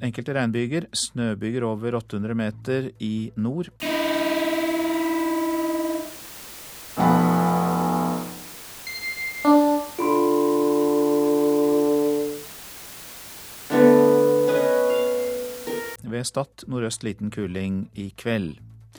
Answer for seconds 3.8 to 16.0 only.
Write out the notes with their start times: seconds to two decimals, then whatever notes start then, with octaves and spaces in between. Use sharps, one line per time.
3.83 D#4 E4
6.97 F1 B1 F3 F#5 B5
8.87 C7
9.45 D4
9.99 D3 F4 B5 C6
13.70 D3 A3 B3
14.48 C#4 B4 D#5
14.90 F5
15.67 A#4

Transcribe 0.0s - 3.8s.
Enkelte regnbyger. Snøbyger over 800 meter i nord.